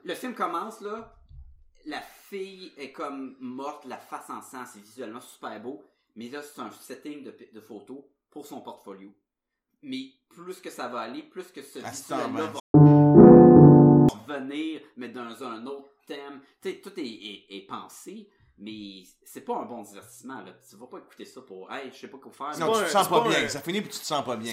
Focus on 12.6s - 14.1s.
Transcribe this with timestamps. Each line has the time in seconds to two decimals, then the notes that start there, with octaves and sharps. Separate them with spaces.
12.74 D3
13.15 F3 G#3 B3
13.56 D3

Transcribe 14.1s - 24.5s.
revenir, mais dans un autre thème. Tu sais, tout est, est, est pensé, mais c'est pas un bon divertissement, là. Tu vas pas écouter ça pour, hey, je sais pas quoi faire. Non, tu te sens pas pas bien. un- Ça finit puis tu te sens pas bien.